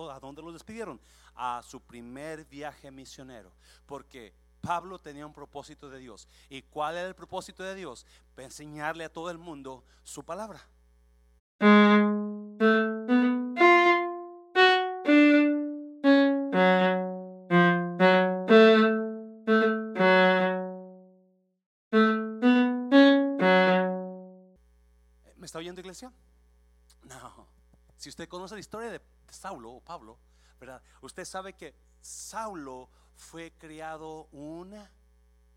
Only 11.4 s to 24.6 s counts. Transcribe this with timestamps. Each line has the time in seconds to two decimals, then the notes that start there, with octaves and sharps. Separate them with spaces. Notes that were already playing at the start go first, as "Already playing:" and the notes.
11.62 G#3
12.60 A3
13.09 B3
13.58 F4
14.56 F#4
15.06 D4
16.04 C#4
16.54 F#3
17.51 F3
18.00 F#3
18.49 A3
19.48 A3
19.97 F#3
21.93 A3
22.42 B3
22.92 C#4
23.40 F#3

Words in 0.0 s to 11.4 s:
dónde los despidieron? A su primer viaje misionero. Porque Pablo tenía un propósito de Dios. ¿Y cuál era el propósito de Dios? Enseñarle a todo el mundo su palabra.